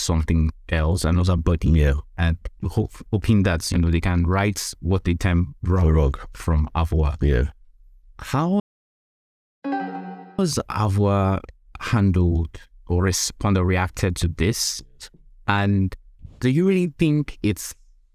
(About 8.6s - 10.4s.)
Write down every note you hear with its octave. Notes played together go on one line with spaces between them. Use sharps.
C#4
G4
F#3
A#4
F#3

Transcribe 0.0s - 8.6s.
something else, another body, Yeah. and hope, hoping that you know they can write what they term wrong, Wrong. from AVOA. Yeah. how